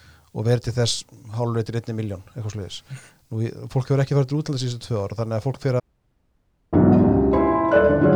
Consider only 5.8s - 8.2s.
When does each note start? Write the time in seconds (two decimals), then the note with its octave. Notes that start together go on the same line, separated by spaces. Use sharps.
6.73 A#1 E2 G#2 B2 D3 F#3
6.99 C#2 G4
7.33 E4 C5 E5 G#5 C6
7.71 D#1 A4 D5 F#6
7.89 D3
8.01 D3 F#3 G#3 F4 G#4 C#5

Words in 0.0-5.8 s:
og verið til þess hálfreitir einni miljón, eitthvað sluðis. Nú, í- fólk hefur ekki farið til útlanda síðustu tvö ára, þannig að fólk fyrir